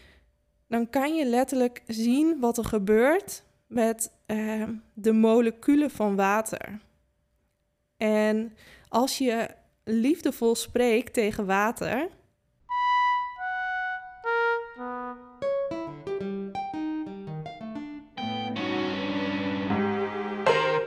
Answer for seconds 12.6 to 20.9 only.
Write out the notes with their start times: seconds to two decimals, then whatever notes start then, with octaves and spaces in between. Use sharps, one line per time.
12.71 B5
13.39 F#5
14.25 A#4
14.78 B3
15.42 C#5
15.71 E4
15.87 D3
16.07 G4
16.21 G3
16.55 G5
16.74 D#4
17.06 G3
17.27 D#3
17.46 F5
17.61 A3
17.75 D4
18.18 A2 A3 B3 G5
18.56 G2 C#4 D#4 F#4
18.96 D4 B4
19.70 G#2 G4 G#4
20.46 D#3 A#4 C5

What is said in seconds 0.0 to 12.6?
Dan kan je letterlijk zien wat er gebeurt met uh, de moleculen van water. En als je liefdevol spreekt tegen water,